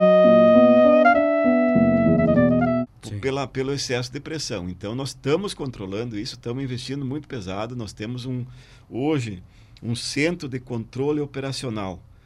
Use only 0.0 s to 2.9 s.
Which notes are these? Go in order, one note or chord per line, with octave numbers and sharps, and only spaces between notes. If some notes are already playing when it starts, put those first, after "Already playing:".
Already playing: F#3 D#5
A#2
B3
D4
F5
D4 E5
B3
F#1
E2
E5
D#5
B2 D5
D#5
F5
E5